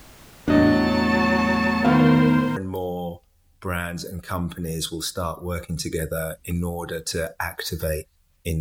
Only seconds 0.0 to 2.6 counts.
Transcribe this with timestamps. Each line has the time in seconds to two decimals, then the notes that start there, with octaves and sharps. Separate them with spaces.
0.48 E2 A2 F#3 D4 D#5 A5
1.84 D#3 B3 A#4 C5 F5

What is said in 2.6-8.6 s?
and more brands and companies will start working together in order to activate in